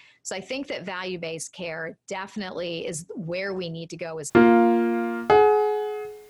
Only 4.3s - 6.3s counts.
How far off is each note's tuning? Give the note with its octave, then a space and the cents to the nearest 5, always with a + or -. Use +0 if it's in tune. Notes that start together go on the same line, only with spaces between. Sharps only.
A#3 +0 F4 +0
G#4 +25 F#5 +0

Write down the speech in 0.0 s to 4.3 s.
So I think that value based care definitely is where we need to go as